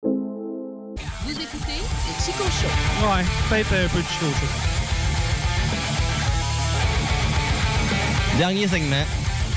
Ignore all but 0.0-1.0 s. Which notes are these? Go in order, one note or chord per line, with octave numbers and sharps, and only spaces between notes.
G#3 C4 E4 A4